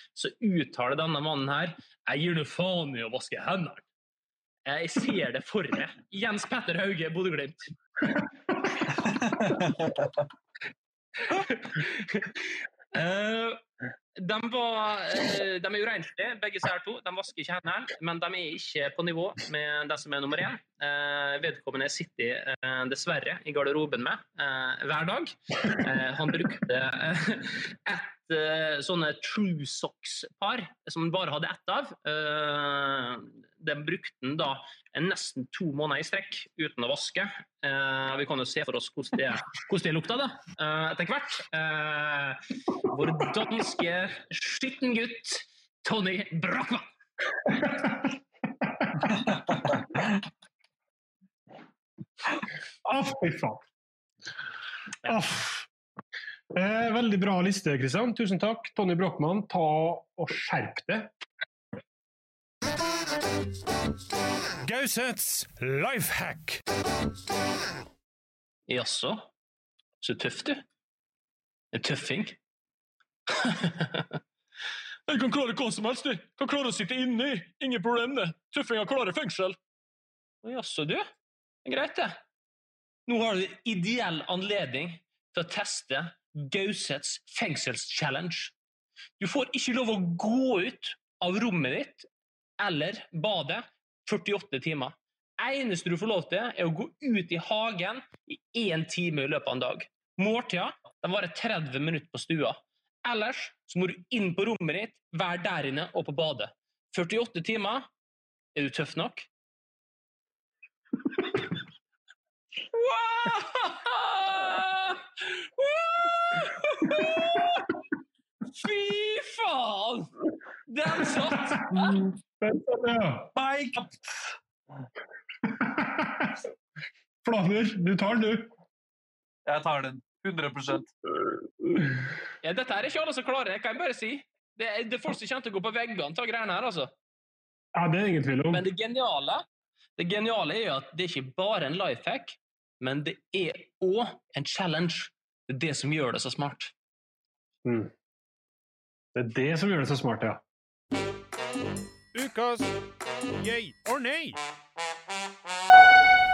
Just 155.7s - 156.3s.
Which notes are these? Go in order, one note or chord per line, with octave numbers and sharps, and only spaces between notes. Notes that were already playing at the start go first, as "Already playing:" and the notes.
Already playing: F#5